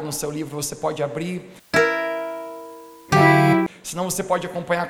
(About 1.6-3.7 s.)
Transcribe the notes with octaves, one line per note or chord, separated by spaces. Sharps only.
E4 A#4
D3 F#3 E4 G4 F5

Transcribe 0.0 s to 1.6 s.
ou no seu livro, você pode abrir,